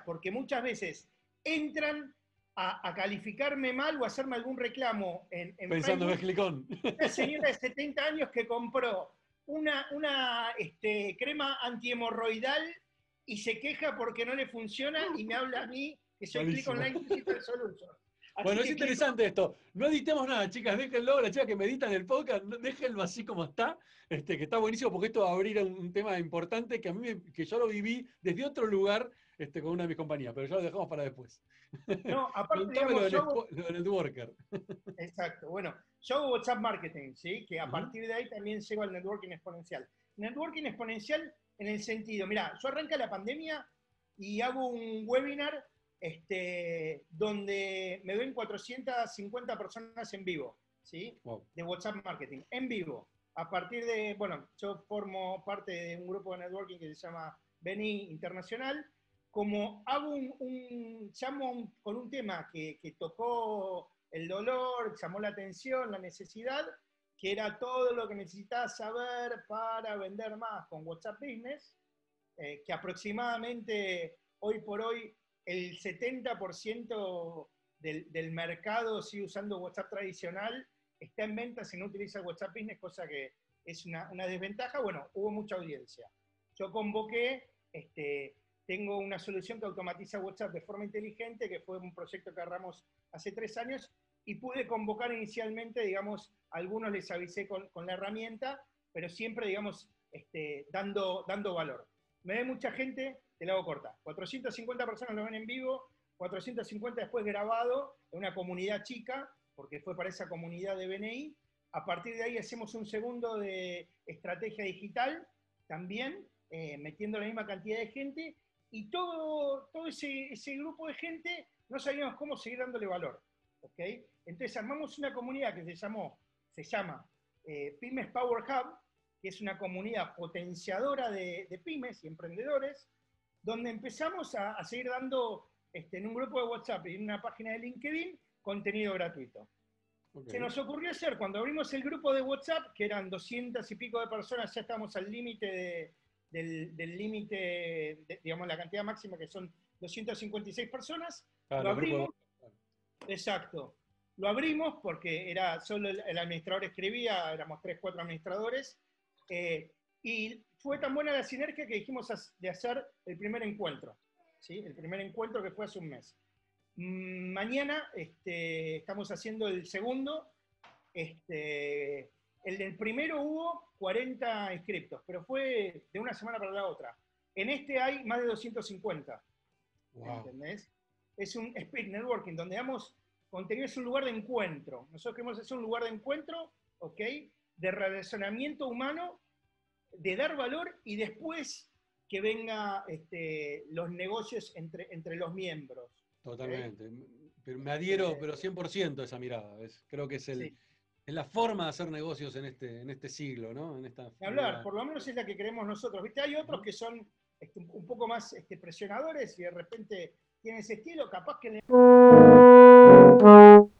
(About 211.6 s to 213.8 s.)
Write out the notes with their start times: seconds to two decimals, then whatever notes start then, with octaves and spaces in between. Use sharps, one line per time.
211.71 B3 B4
212.08 G#2 D#3 A#3
212.85 C#3 F#3 A#3
213.22 G#3 G#4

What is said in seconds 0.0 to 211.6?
Porque muchas veces entran a, calificarme mal o a hacerme algún reclamo en, Pensando en Clicón. Una señora de 70 años que compró una, una este, crema antihemorroidal y se queja porque no le funciona y me habla a mí que soy Click Online Digital Solutions. bueno, es interesante esto. No editemos nada, chicas, déjenlo, las chicas que me editan el podcast, déjenlo así como está, este, que está buenísimo porque esto va a abrir un, tema importante que a mí que yo lo viví desde otro lugar este, con una de mis compañías, pero ya lo dejamos para después. No, aparte digamos, lo del networker. Exacto, bueno, yo hago WhatsApp Marketing, ¿sí? que a partir de ahí también llego al networking exponencial. Networking exponencial en el sentido, mira, yo arranca la pandemia y hago un webinar este, donde me ven 450 personas en vivo, ¿sí? De WhatsApp Marketing, en vivo. A partir de, bueno, yo formo parte de un grupo de networking que se llama Beni Internacional. Como hago un, llamo con un tema que, tocó el dolor, llamó la atención, la necesidad, que era todo lo que necesitas saber para vender más con WhatsApp Business, eh, que aproximadamente hoy por hoy el 70% del, del, mercado sigue usando WhatsApp tradicional, está en venta si no utiliza WhatsApp Business, cosa que es una, desventaja. Bueno, hubo mucha audiencia. Yo convoqué, este, tengo una solución que automatiza WhatsApp de forma inteligente, que fue un proyecto que agarramos hace tres años, y pude convocar inicialmente, digamos, algunos les avisé con, la herramienta, pero siempre, digamos, este, dando, dando valor. Me ve mucha gente te la hago corta. 450 personas lo ven en vivo, 450 después grabado en una comunidad chica, porque fue para esa comunidad de BNI. A partir de ahí hacemos un segundo de estrategia digital, también eh, metiendo la misma cantidad de gente, y todo, todo ese, ese, grupo de gente no sabíamos cómo seguir dándole valor. ¿okay? Entonces armamos una comunidad que se, llamó, se llama eh, Pymes Power Hub, que es una comunidad potenciadora de, de pymes y emprendedores, donde empezamos a, seguir dando este, en un grupo de WhatsApp y en una página de LinkedIn contenido gratuito. Se nos ocurrió hacer, cuando abrimos el grupo de WhatsApp, que eran 200 y pico de personas, ya estamos al límite del, límite, digamos, la cantidad máxima que son 256 personas. lo abrimos. Exacto. Lo abrimos porque era solo el, administrador escribía, éramos 3, 4 administradores. Eh, y fue tan buena la sinergia que dijimos de hacer el primer encuentro, ¿sí? el primer encuentro que fue hace un mes. Mm, mañana este, estamos haciendo el segundo. Este, el del primero hubo 40 inscriptos, pero fue de una semana para la otra. En este hay más de 250. ¿Entendés? Es un speed networking donde damos contenido, es un lugar de encuentro. Nosotros queremos hacer un lugar de encuentro, ¿ok? de relacionamiento humano, de dar valor y después que venga este, los negocios entre, entre los miembros. Totalmente. Me adhiero, eh, pero 100% a esa mirada. Creo que es, el, es la forma de hacer negocios en este, en este siglo, ¿no? En esta hablar, por lo menos es la que creemos nosotros. ¿Viste? Hay otros que son este, un poco más este, presionadores y de repente tienen ese estilo, capaz que le